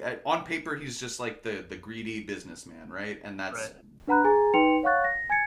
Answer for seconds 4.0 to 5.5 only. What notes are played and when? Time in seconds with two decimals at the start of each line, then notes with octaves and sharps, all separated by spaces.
4.07 D4 B4 F#5 A#5 B5 F#6
4.24 G#4 G#5 A#5 A6
4.54 D#4 B4 G5 C6 C#7 F7
4.83 C#5 F5 F#5 C#6 F#6 A6
5.04 A#6
5.30 G#5 G#6 A6 C#7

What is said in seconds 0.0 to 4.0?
Uh, on paper, he's just like the the greedy businessman, right? And that's Right.